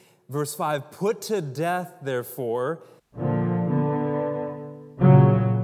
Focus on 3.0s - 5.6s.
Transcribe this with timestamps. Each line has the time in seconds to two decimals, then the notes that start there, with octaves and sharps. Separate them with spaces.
3.17 A#2 D3 F3
3.69 D3 B3
5.00 A#2 C#3 F#3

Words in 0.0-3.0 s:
Verse 5 Put to death, therefore,